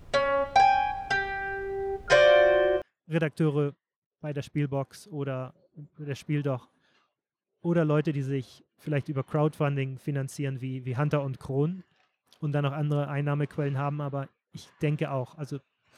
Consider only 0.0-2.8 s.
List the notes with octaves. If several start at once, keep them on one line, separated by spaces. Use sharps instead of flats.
C#4
G5 G#5
G4
F4 F#4 C5 D5